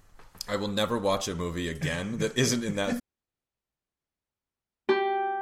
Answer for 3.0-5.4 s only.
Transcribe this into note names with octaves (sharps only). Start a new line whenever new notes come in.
G4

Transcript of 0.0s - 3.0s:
I will never watch a movie again that isn't in that.